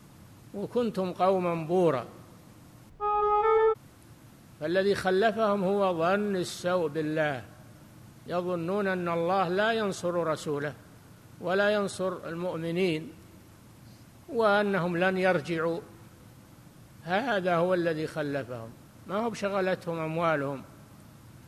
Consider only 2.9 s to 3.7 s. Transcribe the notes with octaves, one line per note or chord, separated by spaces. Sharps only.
G#4
G#4
A4
A4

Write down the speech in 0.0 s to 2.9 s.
وكنتم قوما بورا.